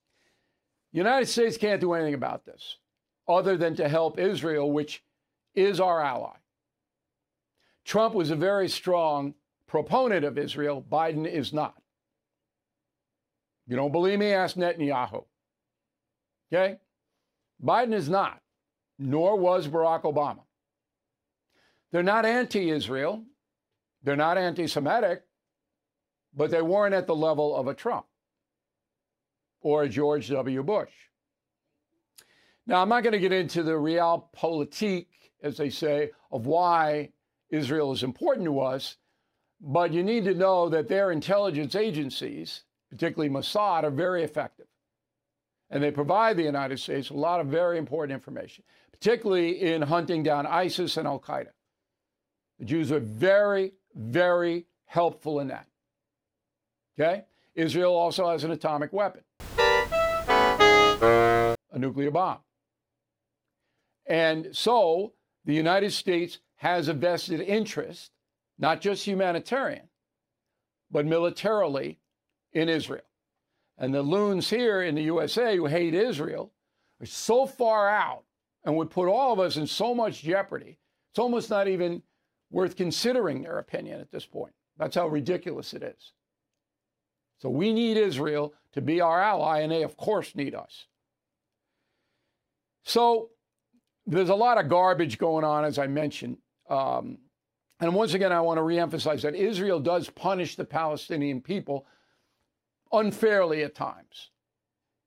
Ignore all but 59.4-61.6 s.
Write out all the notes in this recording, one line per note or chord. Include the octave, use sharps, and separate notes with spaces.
G4 A#4 B4 D5 A5 B5
E5
A2 A3 B3 C#4 G4 B4
G#2 C#3 D#4 G#4
A#2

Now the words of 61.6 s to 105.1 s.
a nuclear bomb. And so the United States has a vested interest not just humanitarian, but militarily in Israel. And the loons here in the USA who hate Israel so far out and would put all of us in so much jeopardy. It's almost not even worth considering their opinion at this point. That's how ridiculous it is. So we need Israel to be our ally, and they, of course, need us. So there's a lot of garbage going on, as I mentioned. Um, and once again, I want to reemphasize that Israel does punish the Palestinian people unfairly at times.